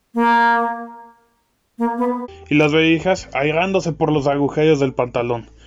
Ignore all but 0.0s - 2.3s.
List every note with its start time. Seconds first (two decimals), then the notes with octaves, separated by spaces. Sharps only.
0.15 A#3
1.78 A#3
1.98 B3